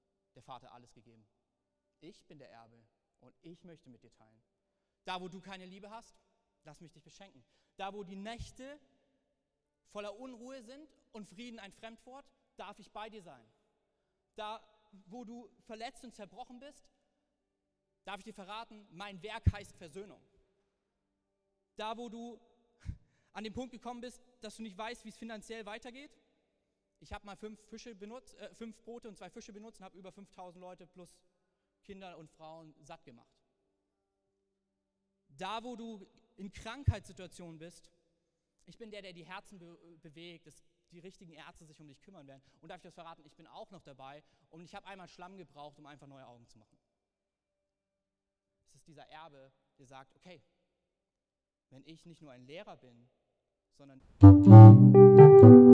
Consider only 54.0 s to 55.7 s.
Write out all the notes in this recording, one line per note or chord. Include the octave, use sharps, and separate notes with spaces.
G2 D4
A2 G3
B2
G4
D3 G4
A2 B3